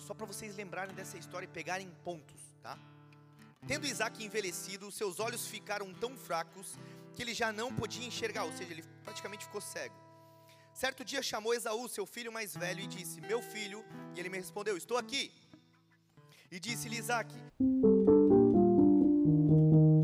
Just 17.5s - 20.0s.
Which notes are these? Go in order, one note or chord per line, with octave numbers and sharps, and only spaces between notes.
C4
G3 A4
D4 A4
A#2 G4
G3 F4
D4
D4
D#3
D#3
D#3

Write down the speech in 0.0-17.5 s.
só para vocês lembrarem dessa história e pegarem pontos, tá? Tendo Isaac envelhecido, seus olhos ficaram tão fracos que ele já não podia enxergar, ou seja, ele praticamente ficou cego. Certo dia chamou Esaú, seu filho mais velho, e disse: Meu filho, e ele me respondeu: Estou aqui. E disse-lhe Isaac: